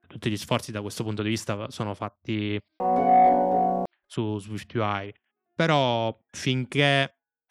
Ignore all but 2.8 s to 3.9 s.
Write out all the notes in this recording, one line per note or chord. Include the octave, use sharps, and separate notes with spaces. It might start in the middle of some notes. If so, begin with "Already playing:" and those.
Already playing: F#3 B3
C#3 F#5
F#3 B3 D4
C#3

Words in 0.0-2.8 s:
Tutti gli sforzi da questo punto di vista sono fatti